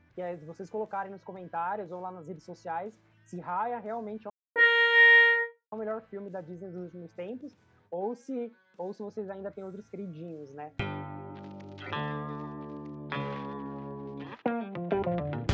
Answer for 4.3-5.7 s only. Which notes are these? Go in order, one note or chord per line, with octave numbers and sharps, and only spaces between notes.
A#4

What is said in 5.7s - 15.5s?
o melhor filme da Disney dos últimos tempos ou se, ou se vocês ainda têm outros queridinhos, né?